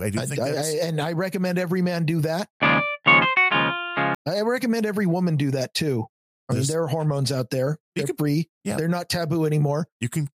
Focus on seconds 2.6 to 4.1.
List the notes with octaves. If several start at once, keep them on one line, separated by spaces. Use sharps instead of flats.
D#2 C#3 F3 G#3 D5
D#2 C#3 F3 G#3 C#5
C5
F#4
D#2 C#3 F3 G#3 F4
C#3 F3 G#3